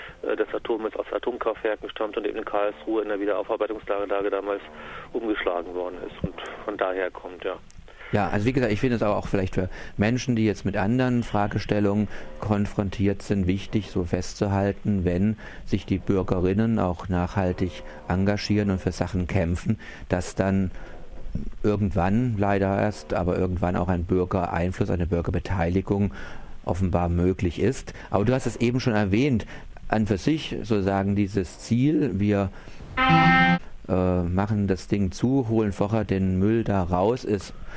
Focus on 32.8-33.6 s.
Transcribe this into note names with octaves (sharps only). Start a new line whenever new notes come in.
C4
E3
F3